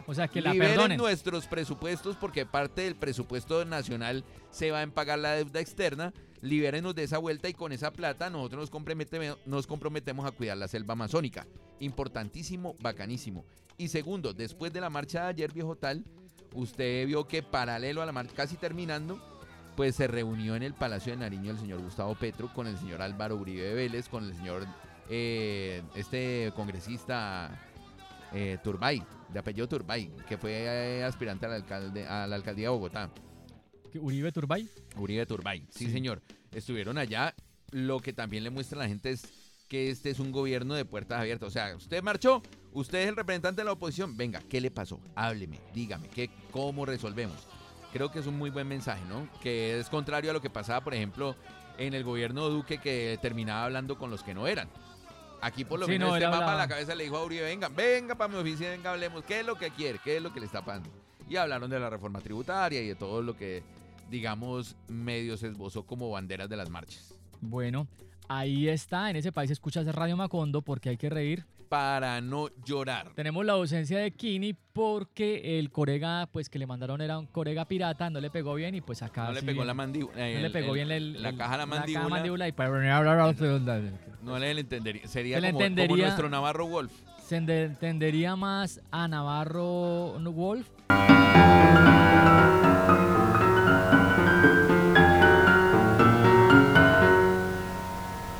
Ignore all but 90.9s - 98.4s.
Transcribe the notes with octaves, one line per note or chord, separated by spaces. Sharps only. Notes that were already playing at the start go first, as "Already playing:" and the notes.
Already playing: G2 F6
G2
F2
E3
F6
G2 F#6
E3
E6
F#3 F6
F#2 E6
F3 D#6
A2
D#6
F#3 E6
F#6
F#2 F6
G2 F#6
F#6
F3
G6
D3 G6
F3
F2 G#6
F#3 F#6
F#3 F6
A2
A#2 E6
F#3
C#3 F6
F#2 F#6
F#3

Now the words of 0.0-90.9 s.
O sea, que la Liberen perdonen. nuestros presupuestos porque parte del presupuesto nacional se va en pagar la deuda externa. Libérenos de esa vuelta y con esa plata nosotros nos comprometemos, nos comprometemos a cuidar la selva amazónica. Importantísimo, bacanísimo. Y segundo, después de la marcha de ayer, viejo tal, usted vio que paralelo a la marcha, casi terminando, pues se reunió en el Palacio de Nariño el señor Gustavo Petro con el señor Álvaro Uribe Vélez, con el señor, eh, este congresista eh, Turbay, de apellido Turbay, que fue eh, aspirante al alcalde, a la alcaldía de Bogotá. ¿Que Uribe Turbay. Uribe Turbay, sí, Sí. señor. Estuvieron allá. Lo que también le muestra a la gente es que este es un gobierno de puertas abiertas. O sea, usted marchó, usted es el representante de la oposición. Venga, ¿qué le pasó? Hábleme, dígame, ¿qué, ¿cómo resolvemos? Creo que es un muy buen mensaje, ¿no? Que es contrario a lo que pasaba, por ejemplo, en el gobierno Duque, que terminaba hablando con los que no eran. Aquí por lo Sí, menos no, este él mapa a la cabeza le dijo a Uribe, venga, venga para mi oficina, venga, hablemos, ¿qué es lo que quiere? ¿Qué es lo que le está pasando? Y hablaron de la reforma tributaria y de todo lo que, digamos, medio se esbozó como banderas de las marchas. Bueno, ahí está. En ese país escuchas Radio Macondo porque hay que reír. Para no llorar. Tenemos la ausencia de Kini porque el corega, pues que le mandaron era un corega pirata, no le pegó bien y pues acá No le sí pegó la mandíbula. no le pegó bien el, la el- caja la mandíbula. mandíbula y para No le entendería. Sería Se le como, como entendería- nuestro Navarro Wolf. se ende- entendería más a Navarro Wolf